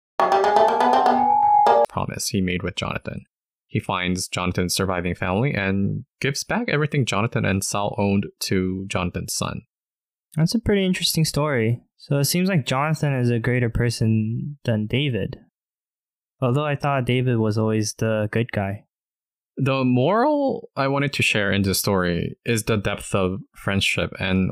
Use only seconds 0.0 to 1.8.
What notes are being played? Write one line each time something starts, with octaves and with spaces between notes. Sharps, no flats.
F#3 G5
G3 G5
G#3 G#5
A3 A5
A#3 G#5
B3 A5
C4 F#5
B3 G5
G#5
A5
G#5
G5
A#3 D5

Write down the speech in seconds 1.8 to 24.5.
promise he made with Jonathan. He finds Jonathan's surviving family and gives back everything Jonathan and Saul owned to Jonathan's son. That's a pretty interesting story. So it seems like Jonathan is a greater person than David. Although I thought David was always the good guy. The moral I wanted to share in this story is the depth of friendship and